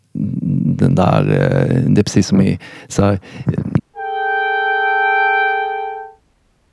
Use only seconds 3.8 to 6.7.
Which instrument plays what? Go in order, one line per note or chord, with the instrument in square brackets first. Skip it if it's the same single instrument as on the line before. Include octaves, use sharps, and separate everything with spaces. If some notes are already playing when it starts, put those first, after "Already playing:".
[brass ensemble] G#4 A4 G5